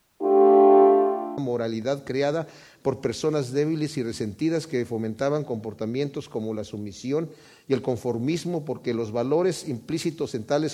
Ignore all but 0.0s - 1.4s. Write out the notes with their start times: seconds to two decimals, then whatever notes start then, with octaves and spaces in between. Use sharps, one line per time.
0.22 A3 D4 F4 G4